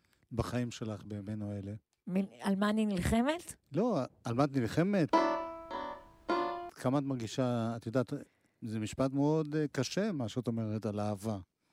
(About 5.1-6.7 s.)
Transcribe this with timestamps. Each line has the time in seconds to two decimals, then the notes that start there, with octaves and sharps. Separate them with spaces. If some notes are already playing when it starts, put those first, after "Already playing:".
5.13 F#3 B3 D4 E4
5.71 F#3 B3 D4
6.29 F#3 B3 D4 F4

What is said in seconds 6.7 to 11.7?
כמה את מרגישה, את יודעת, זה משפט מאוד אה, קשה, מה שאת אומרת על אהבה.